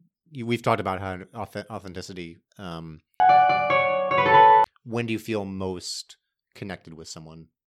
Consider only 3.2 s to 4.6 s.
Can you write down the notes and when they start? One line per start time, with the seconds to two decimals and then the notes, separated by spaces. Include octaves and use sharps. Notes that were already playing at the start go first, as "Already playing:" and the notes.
Already playing: F#5 G#5
3.29 D5
3.49 D5
3.70 C#5
4.11 C#5
4.18 B4
4.26 A4
4.34 B4